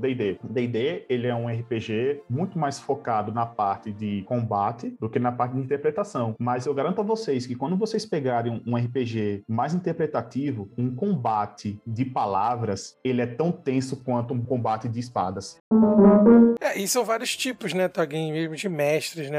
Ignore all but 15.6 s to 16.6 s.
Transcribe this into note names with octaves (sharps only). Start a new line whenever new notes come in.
A3
G#3
G3
G#3
A#3